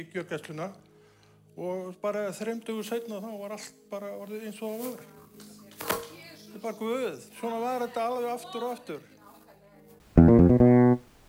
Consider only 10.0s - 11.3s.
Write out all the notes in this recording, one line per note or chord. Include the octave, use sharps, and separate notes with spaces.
E2
A#2
F2
B2
B2